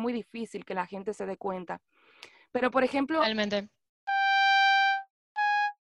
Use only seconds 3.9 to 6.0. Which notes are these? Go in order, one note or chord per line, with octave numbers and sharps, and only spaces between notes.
G5
G#5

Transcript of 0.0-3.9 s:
muy difícil que la gente se dé cuenta. Pero, por ejemplo, Realmente.